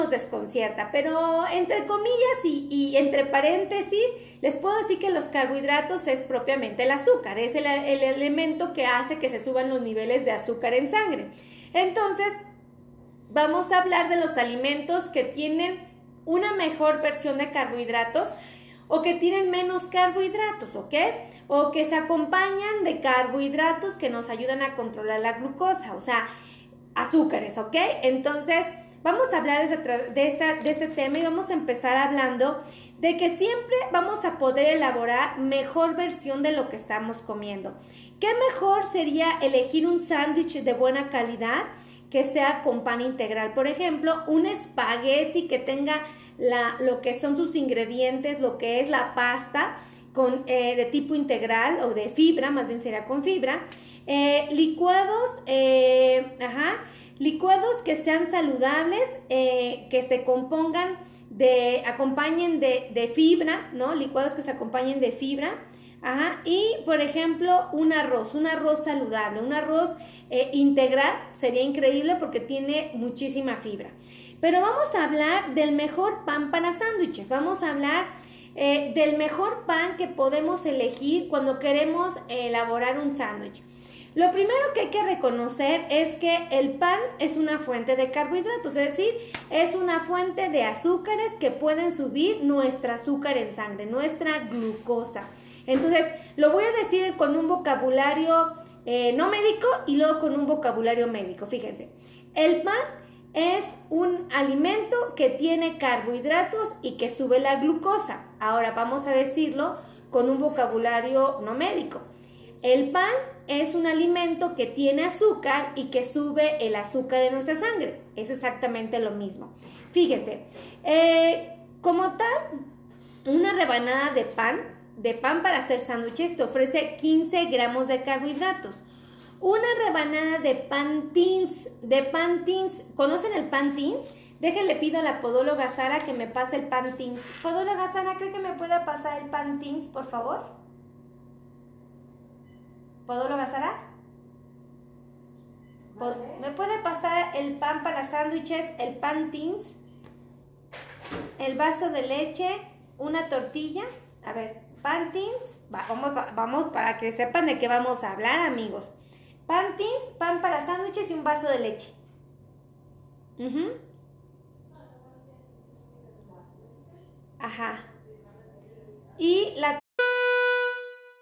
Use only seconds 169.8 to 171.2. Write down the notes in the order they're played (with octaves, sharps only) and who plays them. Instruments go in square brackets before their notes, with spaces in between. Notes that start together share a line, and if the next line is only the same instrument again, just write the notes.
[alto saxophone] B4